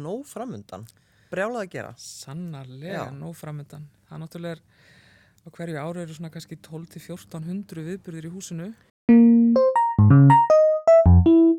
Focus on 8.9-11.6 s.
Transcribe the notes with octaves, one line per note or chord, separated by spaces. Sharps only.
A#3
C5
A#5
G#2
C#3
A#5
D#5
E5
F2
E4